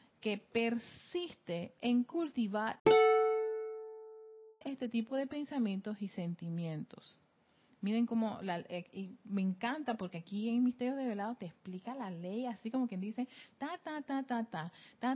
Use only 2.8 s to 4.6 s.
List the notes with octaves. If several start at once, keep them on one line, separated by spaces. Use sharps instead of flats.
A4 F#5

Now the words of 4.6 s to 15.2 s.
este tipo de pensamientos y sentimientos. Miren cómo, la, eh, me encanta porque aquí en Misterio de Velado te explica la ley, así como quien dice, ta, ta, ta, ta, ta, ta,